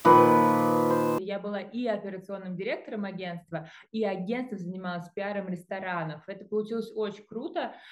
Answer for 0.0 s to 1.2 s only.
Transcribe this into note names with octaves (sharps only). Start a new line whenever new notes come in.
A#2 D#3 F3 B4
C5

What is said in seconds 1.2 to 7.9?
Я была и операционным директором агентства, и агентство занималось пиаром ресторанов. Это получилось очень круто,